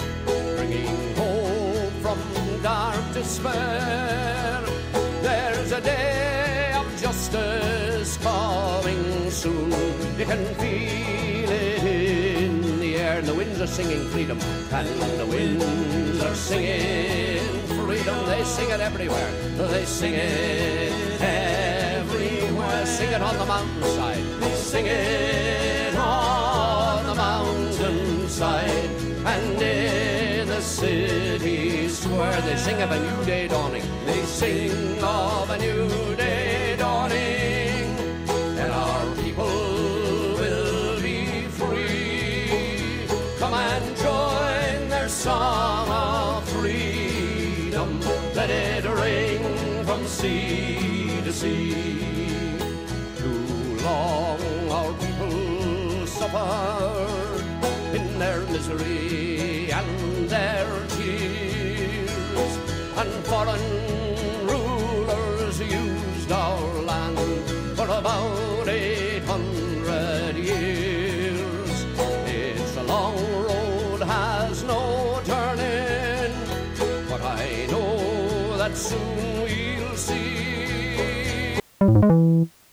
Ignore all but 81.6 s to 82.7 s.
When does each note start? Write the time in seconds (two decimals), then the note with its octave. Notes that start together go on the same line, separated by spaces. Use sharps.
81.81 G3
81.88 A2
81.95 G#2
82.03 G#3
82.10 E3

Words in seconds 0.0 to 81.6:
bringing hope from dark despair. There's a day of justice coming soon. You can feel it in the air, and the winds are singing freedom, and the winds are singing freedom. They sing it everywhere. They sing it everywhere. Sing it on the mountainside. They sing it on the mountainside and in the city square. They sing of a new day dawning. They sing of a new day sea to sea. Too long our people suffered in their misery and their tears, and foreign rulers used our land for about eight hundred years. It's a long road, has no turning, but I know that soon